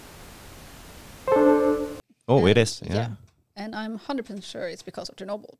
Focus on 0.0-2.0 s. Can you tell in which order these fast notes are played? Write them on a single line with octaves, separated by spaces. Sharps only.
C5 A4 D4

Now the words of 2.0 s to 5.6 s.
Oh, it is. and- Yeah. and I'm hundred percent sure it's because of Chernobyl.